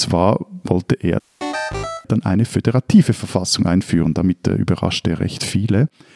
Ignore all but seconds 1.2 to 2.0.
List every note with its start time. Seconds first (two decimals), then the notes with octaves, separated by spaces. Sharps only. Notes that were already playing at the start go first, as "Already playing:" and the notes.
1.41 D4 F#4
1.53 D#5 G5 A5
1.71 G#1 G4
1.84 E5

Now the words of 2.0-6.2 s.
dann eine föderative Verfassung einführen. Damit äh, überraschte er recht viele